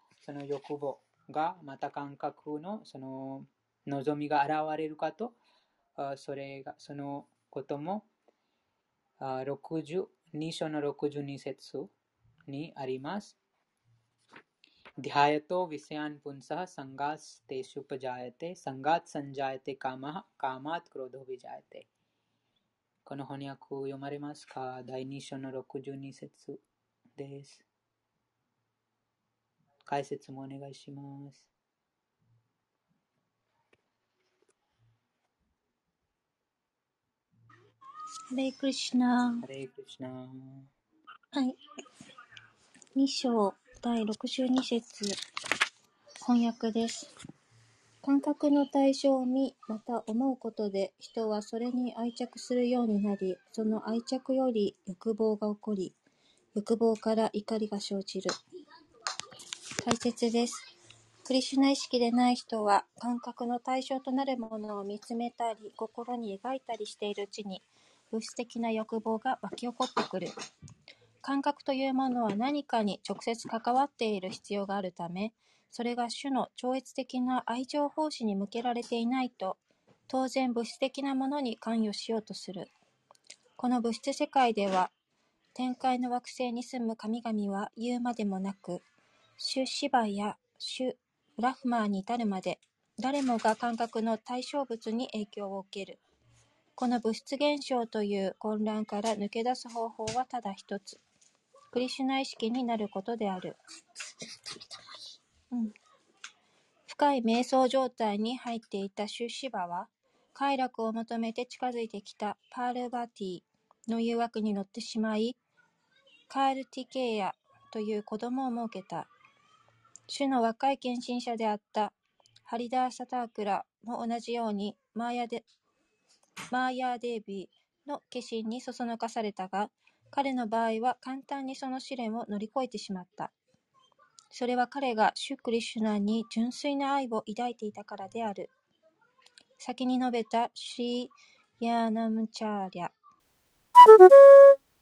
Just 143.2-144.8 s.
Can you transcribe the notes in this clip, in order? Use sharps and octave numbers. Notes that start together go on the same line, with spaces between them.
B5
A4
F#4
C#5